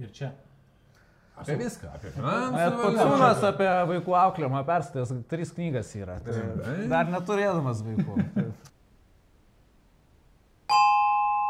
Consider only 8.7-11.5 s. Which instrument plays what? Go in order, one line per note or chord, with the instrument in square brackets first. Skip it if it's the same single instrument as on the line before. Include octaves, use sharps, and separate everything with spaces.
[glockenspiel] G#5 C6 E7